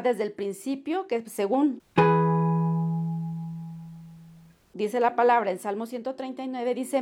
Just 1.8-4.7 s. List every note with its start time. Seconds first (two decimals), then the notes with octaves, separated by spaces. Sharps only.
1.98 E3 G#4 B4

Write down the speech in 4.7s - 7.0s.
dice la palabra en Salmo 139, dice,